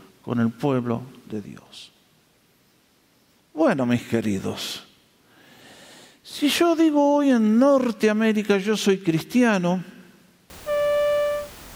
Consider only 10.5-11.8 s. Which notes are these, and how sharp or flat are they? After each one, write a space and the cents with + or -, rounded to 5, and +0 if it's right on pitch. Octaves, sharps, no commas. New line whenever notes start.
D5 -5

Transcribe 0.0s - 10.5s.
con el pueblo de Dios. Bueno, mis queridos, si yo digo hoy en Norteamérica yo soy cristiano,